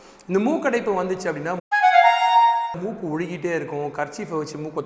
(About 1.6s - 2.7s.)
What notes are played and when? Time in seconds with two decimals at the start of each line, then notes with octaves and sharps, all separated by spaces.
1.71 G#5
1.82 F#5
1.92 F5
2.03 A#5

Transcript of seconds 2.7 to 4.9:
மூக்கு ஒழுகிட்டே இருக்கும் கர்ச்சீஃபை வச்சு மூக்கை